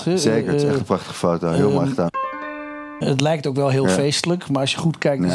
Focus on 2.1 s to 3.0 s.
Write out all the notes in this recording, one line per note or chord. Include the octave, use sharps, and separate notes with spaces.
C5
D5
D4
D5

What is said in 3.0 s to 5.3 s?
Het lijkt ook wel heel feestelijk, maar als je goed kijkt, is Nee.